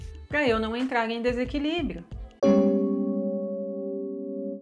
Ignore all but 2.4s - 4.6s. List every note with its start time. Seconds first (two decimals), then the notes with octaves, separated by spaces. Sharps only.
2.43 G3 G#3 B3 C#4 G4 C#5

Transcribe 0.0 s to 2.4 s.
para eu não entrar em desequilíbrio.